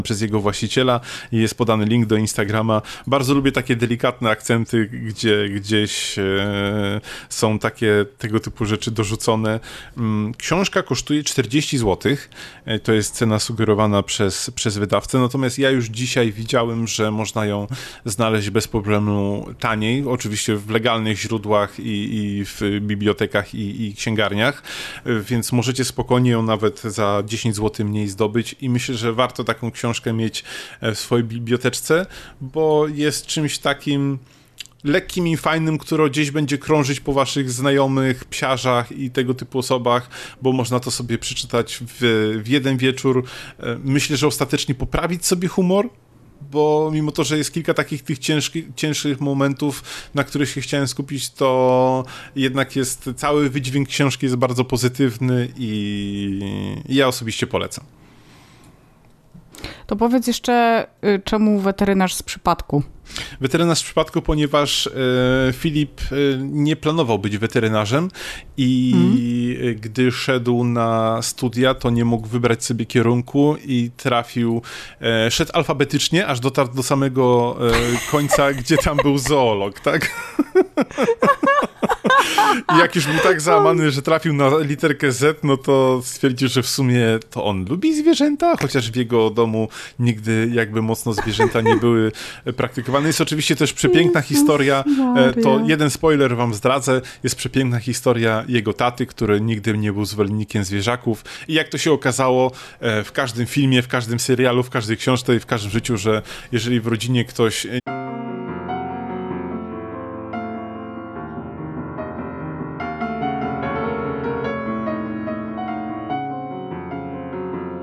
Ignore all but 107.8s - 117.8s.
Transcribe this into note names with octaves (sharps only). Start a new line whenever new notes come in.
C3 F5
A#3
F#3
F2
C3 F#5
A#3
F#3
F2
A3
A2
C4
A2
A3 F5
A2
C4
A2
D#2
F1
D#3
F1
D#2 D#5
F1
D#3
F1
D#2 F5
A3 F5
C#3 F#5
F1 F5
D#2 C#5
A4
A3 A#4
C#3
F1 A#4
A3 C#5
A2
D#4 D#5
A2
A3 D#5
A2
F#5
D#4 F5
A2
C#3 F#5
C4
F#3
F2
C#3 F5
C4
F#3
F2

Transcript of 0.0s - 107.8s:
przez jego właściciela i jest podany link do Instagrama. Bardzo lubię takie delikatne akcenty, gdzie gdzieś e, są takie tego tego typu rzeczy dorzucone. Mm, książka kosztuje 40 zł. E, to jest cena sugerowana przez, przez wydawcę. Natomiast ja już dzisiaj widziałem, że można ją znaleźć bez problemu taniej. Oczywiście w legalnych źródłach i, i w bibliotekach i, i księgarniach. E, więc możecie spokojnie ją nawet za 10 zł mniej zdobyć. I myślę, że warto taką książkę mieć e, w swojej biblioteczce, bo jest czymś takim lekkim i fajnym, które gdzieś będzie krążyć po waszych znajomych, psiarzach i tego typu osobach, bo można to sobie przeczytać w, w jeden wieczór. E, myślę, że ostatecznie poprawić sobie humor, bo mimo to, że jest kilka takich tych ciężki, cięższych momentów, na których się chciałem skupić, to jednak jest cały wydźwięk książki jest bardzo pozytywny i, i ja osobiście polecam. To powiedz jeszcze, y, czemu weterynarz z przypadku? Weterynarz w przypadku, ponieważ e, Filip e, nie planował być weterynarzem i mm. gdy szedł na studia, to nie mógł wybrać sobie kierunku i trafił, e, szedł alfabetycznie, aż dotarł do samego e, końca, gdzie tam był zoolog, tak? Jak już był tak załamany, że trafił na literkę Z, no to stwierdził, że w sumie to on lubi zwierzęta, chociaż w jego domu nigdy jakby mocno zwierzęta nie były praktykowane. Jest oczywiście też przepiękna historia, e, to jeden spoiler wam zdradzę, jest przepiękna historia jego taty, który nigdy nie był zwolennikiem zwierzaków. I jak to się okazało e, w każdym filmie, w każdym serialu, w każdej książce i w każdym życiu, że jeżeli w rodzinie ktoś